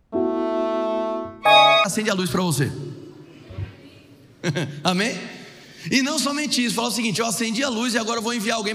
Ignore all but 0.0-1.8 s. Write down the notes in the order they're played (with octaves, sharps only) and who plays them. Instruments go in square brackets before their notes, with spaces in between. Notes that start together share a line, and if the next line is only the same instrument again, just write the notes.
[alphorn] A3 [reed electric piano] B3 E4 F#4
[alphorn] D3 [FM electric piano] D#5 G#5 [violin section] E5 C#6 D#6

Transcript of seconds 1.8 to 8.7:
acende a luz para você. Amém? E não somente isso, fala o seguinte: eu acendi a luz e agora vou enviar alguém